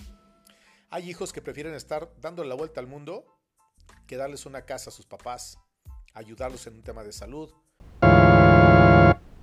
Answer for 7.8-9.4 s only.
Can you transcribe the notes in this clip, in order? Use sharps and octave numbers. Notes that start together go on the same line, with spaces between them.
D2 G#2 E3 F4 C#5 F5